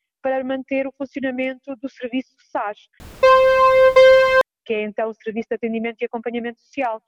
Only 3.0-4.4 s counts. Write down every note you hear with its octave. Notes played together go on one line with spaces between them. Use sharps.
C5
C5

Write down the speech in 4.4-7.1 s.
que é então o Serviço de Atendimento e Acompanhamento Social.